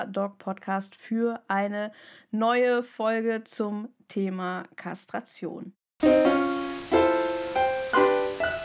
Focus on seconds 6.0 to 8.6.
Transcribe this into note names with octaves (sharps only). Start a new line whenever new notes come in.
C4 D#4
C#4 F4
E4 F4 A4 C5 F5
C5 G5
D4 G4 B4 C6 F#6
E5 F#6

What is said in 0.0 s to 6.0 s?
Dog Podcast für eine neue Folge zum Thema Kastration.